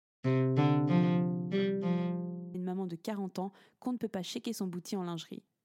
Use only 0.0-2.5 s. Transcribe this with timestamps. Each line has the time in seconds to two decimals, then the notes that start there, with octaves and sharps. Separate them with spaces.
0.24 C3
0.57 D3
0.88 F3
1.51 G3
1.82 F3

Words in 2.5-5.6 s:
une maman de 40 ans qu'on ne peut pas shaker son bouti en lingerie.